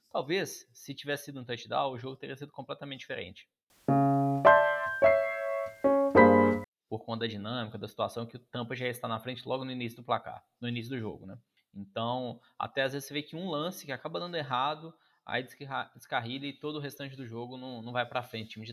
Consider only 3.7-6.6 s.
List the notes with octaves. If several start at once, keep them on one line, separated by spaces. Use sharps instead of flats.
C#3
D5 E5 A5 C6 G6
C#5 E5 C7
C#4
G2 A#3 G#4 C5 B5 B6